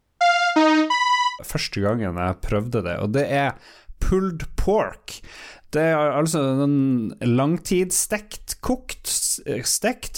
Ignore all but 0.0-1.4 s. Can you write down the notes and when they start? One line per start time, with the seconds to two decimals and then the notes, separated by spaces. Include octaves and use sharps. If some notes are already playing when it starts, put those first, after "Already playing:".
0.21 F5
0.56 D#4
0.90 B5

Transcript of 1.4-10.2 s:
første gangen jeg prøvde det, og det er pulled pork. Det er altså en langtidsstekt, kokt, stekt